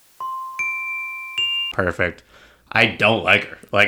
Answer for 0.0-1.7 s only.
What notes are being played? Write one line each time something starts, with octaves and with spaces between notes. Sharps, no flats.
C6
D7
F7